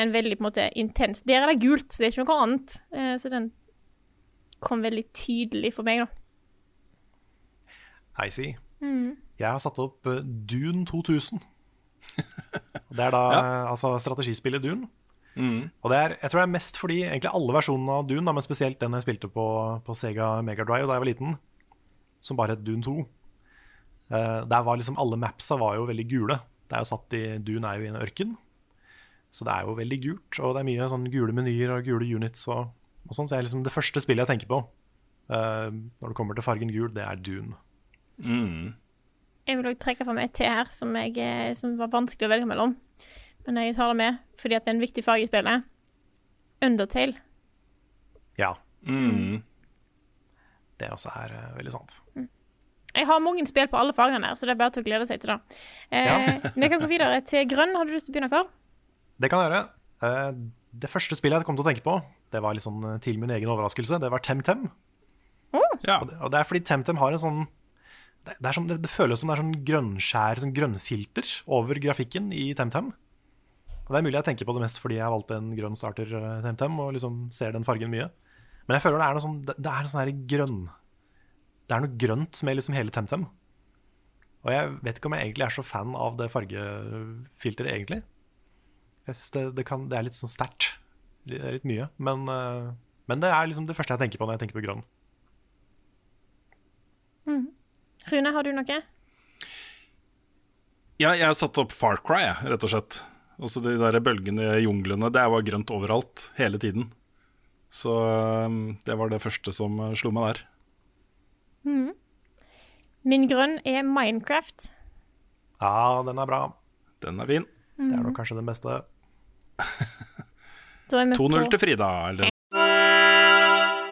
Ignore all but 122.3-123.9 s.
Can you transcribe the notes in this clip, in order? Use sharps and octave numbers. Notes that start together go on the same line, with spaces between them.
G3 E4 F6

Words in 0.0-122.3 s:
en veldig på en måte intens Der er det gult, så det er ikke noe annet. Eh, så den kom veldig tydelig for meg, da. I see. Mm. Jeg har satt opp eh, Dune 2000. Det er da ja. altså strategispillet Dune. Og det er, jeg tror det er mest fordi egentlig alle versjonene av Dune, da, men spesielt den jeg spilte på, på Sega Mega Drive da jeg var liten, som bare het Dune 2. uh, der var liksom Alle mapsa var jo veldig gule. Det er jo satt i, Dune er jo i en ørken, så det er jo veldig gult. Og det er mye sånn gule menyer og gule units og, og sånn. Så det er liksom det første spillet jeg tenker på uh, når det kommer til fargen gul, det er Dune. Jeg vil òg trekke fram et til her som, jeg, eh, som var vanskelig å velge mellom. Men jeg tar det med fordi at det er en viktig farge i spillet. Undertale. Ja. Mm. Det også er uh, veldig sant. Jeg har mange spill på alle fagene, her, så det er bare til å glede seg til det. Eh, Vi kan gå videre til grønn. Har du lyst til å begynne, Karl? Det kan jeg gjøre. Uh, Det første spillet jeg kom til å tenke på, det var litt sånn eh, til min egen overraskelse, det var Temtem. Og, det, og det er fordi Temtem har en sånn det, det, det, det føles som det er sånn grønnskjær, sånn grønnfilter over grafikken i Temtem. Og det er mulig jeg tenker på det mest fordi jeg valgte en grønn starter eh, Temtem og liksom ser den fargen mye. Men jeg føler det er noe sånn Det, det er sånn grønn Det er noe grønt med liksom hele Temtem. Og jeg vet ikke om jeg egentlig er så fan av det fargefilteret, egentlig. Jeg synes det, det, kan, det er litt sånn sterkt. Det er litt mye. Men, eh, men det er liksom det første jeg tenker på når jeg tenker på grønn. Mm. Rune, har du noe? Ja, jeg har satt opp Far Cry, rett og slett. Altså De der bølgene i junglene. Det var grønt overalt, hele tiden. Så um, det var det første som uh, slo meg der. Mm. Min grønn er Minecraft. Ja, den er bra. Den er fin. Det er nok kanskje det beste. Da er 2-0 på- til Frida, eller